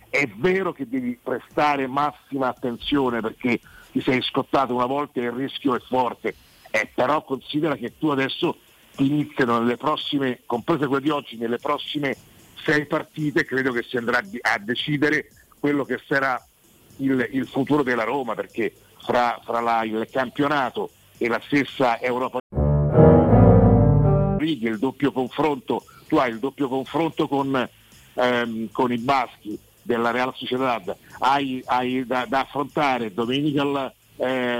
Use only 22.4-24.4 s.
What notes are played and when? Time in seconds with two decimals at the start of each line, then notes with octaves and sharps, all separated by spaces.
22.55 D2
22.91 E2 G#2 D#3 E3 F#3
23.28 A1 G2 F3 G3 A#3 B3
23.68 D3
24.03 G3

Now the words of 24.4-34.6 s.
League, il doppio confronto, tu hai il doppio confronto con, ehm, con i baschi della Real Sociedad, hai, hai da, da, affrontare domenica la, eh,